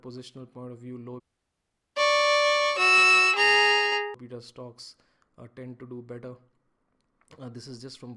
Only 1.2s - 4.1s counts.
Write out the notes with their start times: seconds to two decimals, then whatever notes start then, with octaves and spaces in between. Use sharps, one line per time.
1.97 D5 C#6
2.78 F#4 E6
3.35 G#4 A#5